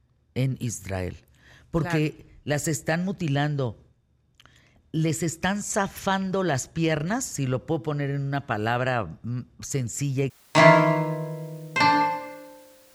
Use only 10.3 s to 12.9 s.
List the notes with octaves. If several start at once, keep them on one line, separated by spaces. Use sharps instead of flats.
D#3 E3 E4 F4
D4 C5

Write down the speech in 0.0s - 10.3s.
en Israel. Porque las están mutilando, les están zafando las piernas, si lo puedo poner en una palabra mm, sencilla y